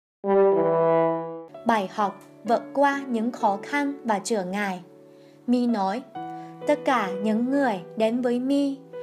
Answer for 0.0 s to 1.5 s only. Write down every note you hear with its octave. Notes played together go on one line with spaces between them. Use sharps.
G3
E3